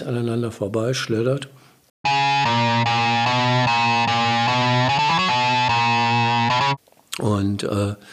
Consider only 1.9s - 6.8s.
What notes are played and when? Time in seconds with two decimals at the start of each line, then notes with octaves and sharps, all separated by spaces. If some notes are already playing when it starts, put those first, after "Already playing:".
2.05 C#3
2.45 A#2
2.86 A#2
3.26 B2
3.67 A#2
4.07 A#2
4.48 B2
4.89 C#3
4.99 D3
5.08 E3
5.19 F#3
5.29 B2
5.69 A#2
6.50 B2
6.61 C#3